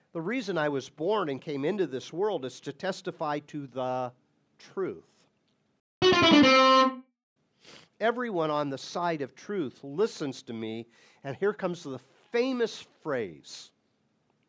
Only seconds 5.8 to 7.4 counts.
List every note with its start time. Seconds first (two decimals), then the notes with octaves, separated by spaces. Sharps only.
6.02 F#4
6.13 F4
6.23 E4
6.32 D4
6.43 C4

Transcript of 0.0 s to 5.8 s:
the reason I was born and came into this world is to testify to the truth.